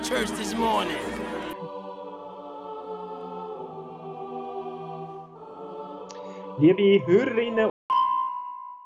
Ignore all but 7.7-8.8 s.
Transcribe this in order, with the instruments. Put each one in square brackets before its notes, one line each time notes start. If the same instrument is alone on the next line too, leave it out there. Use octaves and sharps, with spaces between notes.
[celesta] B5 C6